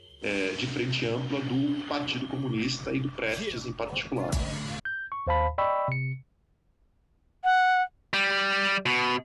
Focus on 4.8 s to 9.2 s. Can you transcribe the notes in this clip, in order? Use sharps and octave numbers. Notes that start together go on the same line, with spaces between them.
G6
C#6
D#2 C5 F5 A5 B5
D5 D#5 G5 B5 C#6 E6
C3 C#7
F#5
G3
B2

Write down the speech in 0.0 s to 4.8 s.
é, de frente ampla do Partido Comunista e do Prestes em particular.